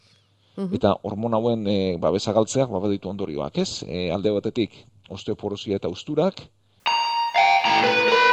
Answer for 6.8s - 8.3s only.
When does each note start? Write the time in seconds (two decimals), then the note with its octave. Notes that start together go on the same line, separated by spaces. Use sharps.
6.87 A#5
7.36 F5 G5
7.65 A2 A#5
7.84 B4
8.08 A#4 B5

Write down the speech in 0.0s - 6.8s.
Mhm. Eta hormon hauen e, ba, bezagaltzeak ba, baditu ondorioak, ez? E, alde batetik, osteoporosia eta usturak,